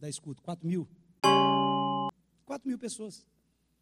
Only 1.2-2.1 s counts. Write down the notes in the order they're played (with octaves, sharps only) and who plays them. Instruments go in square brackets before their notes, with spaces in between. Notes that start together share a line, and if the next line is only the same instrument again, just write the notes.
[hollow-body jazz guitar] C#3 G3 C#4 [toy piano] G4 D5 [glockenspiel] G#5 C6 F#7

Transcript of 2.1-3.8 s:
4 mil pessoas.